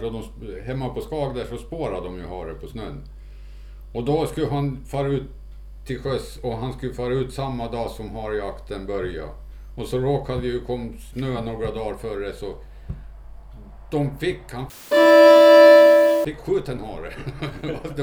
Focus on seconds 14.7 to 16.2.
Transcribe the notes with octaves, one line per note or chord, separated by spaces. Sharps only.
E4 D5